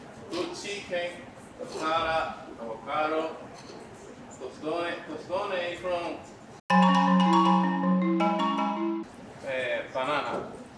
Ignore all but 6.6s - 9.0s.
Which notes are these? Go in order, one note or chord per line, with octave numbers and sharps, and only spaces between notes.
F#3 G#5 B5
A#5 C#6
C#4
G#5 B5
F#3
G#5 B5
E4
A#5 C#6
F#3 G#5 B5
C#4
F#3
E4
G#3 G#5 B5
C#4 A#5 C#6
G#3 G#5 B5
E4